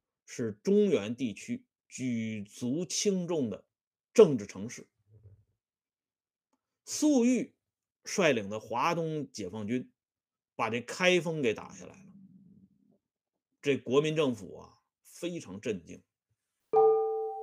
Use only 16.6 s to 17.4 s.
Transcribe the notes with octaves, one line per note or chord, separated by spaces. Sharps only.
A4 G5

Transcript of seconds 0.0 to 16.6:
是中原地区举足轻重的政治城市。粟裕率领的华东解放军把这开封给打下来了，这国民政府啊非常震惊